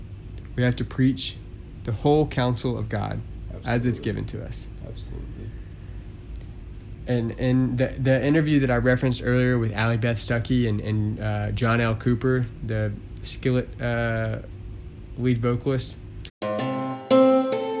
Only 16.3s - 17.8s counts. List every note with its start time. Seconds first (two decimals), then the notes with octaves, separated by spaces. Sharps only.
16.42 G#2
16.59 C3
17.11 C4
17.52 A4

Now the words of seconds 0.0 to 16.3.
We have to preach the whole counsel of God as it's given to us. Absolutely. And and the the interview that I referenced earlier with Allie Beth Stuckey and and uh, John L. Cooper, the Skillet uh, lead vocalist.